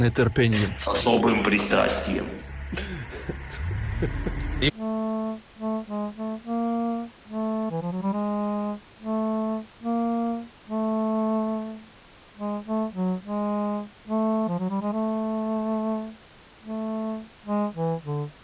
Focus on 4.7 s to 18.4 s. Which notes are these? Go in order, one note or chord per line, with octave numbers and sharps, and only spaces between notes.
A3
A3
G#3
A3
A#3
A3
E3
F3
F#3
G3
G#3
A3
A#3
A3
G#3
A3
F#3
G#3
A3
F3
F#3
G3
G#3
A3
A3
G#3
E3
D3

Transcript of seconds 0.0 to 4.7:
нетерпением. С особым пристрастием. И